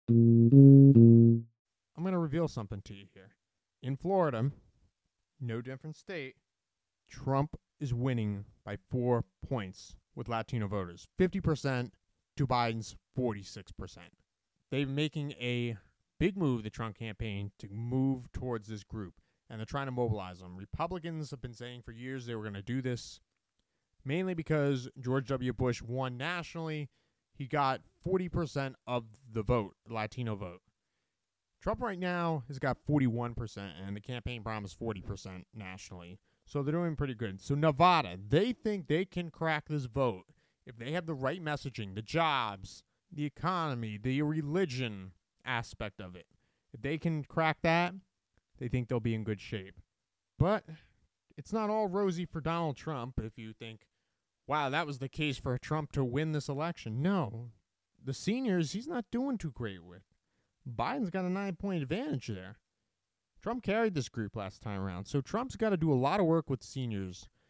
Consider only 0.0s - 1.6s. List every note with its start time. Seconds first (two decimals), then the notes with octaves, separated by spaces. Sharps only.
0.09 A#2
0.51 C#3
0.95 A#2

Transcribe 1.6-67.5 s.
I'm going to reveal something to you here. In Florida, no different state, Trump is winning by four points with Latino voters 50% to Biden's 46% they're making a big move, the Trump campaign, to move towards this group. And they're trying to mobilize them. Republicans have been saying for years they were going to do this, mainly because George W. Bush won nationally. He got 40% of the vote, Latino vote. Trump right now has got 41%, and the campaign promised 40% nationally. So they're doing pretty good. So Nevada, they think they can crack this vote if they have the right messaging, the jobs, the economy, the religion aspect of it. If they can crack that, they think they'll be in good shape. But it's not all rosy for Donald Trump if you think, wow, that was the case for Trump to win this election. No, the seniors, he's not doing too great with. Biden's got a nine point advantage there. Trump carried this group last time around, so Trump's got to do a lot of work with seniors.